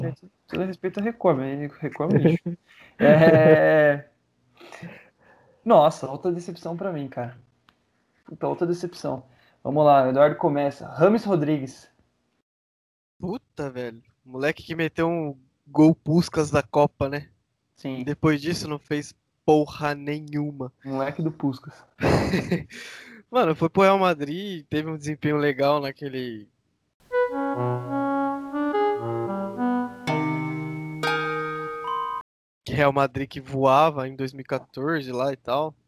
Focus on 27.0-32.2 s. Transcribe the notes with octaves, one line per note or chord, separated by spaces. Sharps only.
B4
C#4
B2
C#4
D4
G#4
A#2
G3
B3
C3 D#3 C#7
A#4 G#5 D#6 G6 C#7
B5 C6